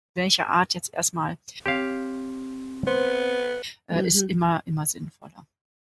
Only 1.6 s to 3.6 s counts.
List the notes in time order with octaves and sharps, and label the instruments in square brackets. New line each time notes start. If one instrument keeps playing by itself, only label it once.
[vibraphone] C4 [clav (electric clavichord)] G4 C#5 F5
[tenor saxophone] B3 [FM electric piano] C5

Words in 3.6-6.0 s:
äh, mhm. ist immer, immer sinnvoller.